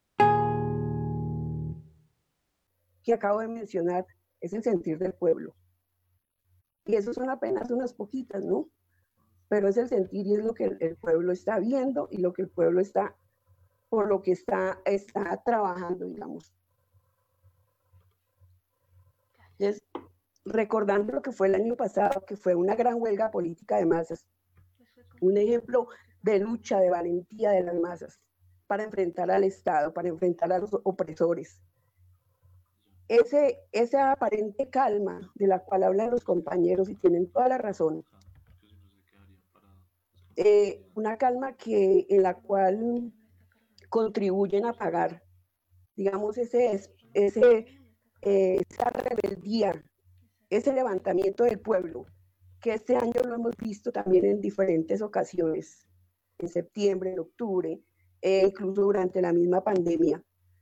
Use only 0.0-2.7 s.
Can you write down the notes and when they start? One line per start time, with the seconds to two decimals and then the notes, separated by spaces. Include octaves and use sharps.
0.20 D#2 A#2 G#4